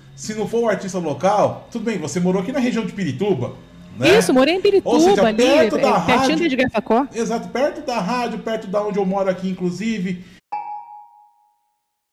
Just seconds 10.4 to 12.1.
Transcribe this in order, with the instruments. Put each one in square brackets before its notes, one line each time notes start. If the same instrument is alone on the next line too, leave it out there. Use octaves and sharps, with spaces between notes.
[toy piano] G5 G#5 A#5